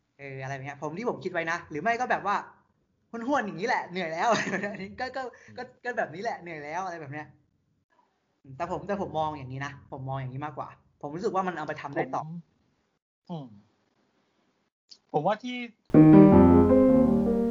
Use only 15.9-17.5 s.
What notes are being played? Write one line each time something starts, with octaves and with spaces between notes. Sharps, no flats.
D#3
G3
F2
G#3
C4
D#2
G3
A#3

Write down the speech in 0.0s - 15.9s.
เอออะไรแบบเนี้ย ผมที่ผมคิดไว้นะหรือไม่ก็แบบว่าห้วนๆอย่างนี้แหละเหนื่อยแล้วก็ก็ก็ก็แบบนี้แหละเหนื่อยแล้วอะไรแบบเนี้ยอืมแต่ผมแต่ผมมองอย่างนี้นะผมมองอย่างนี้มากกว่าผมรู้สึกว่ามันเอาไปทำได้ต่อผมว่าที่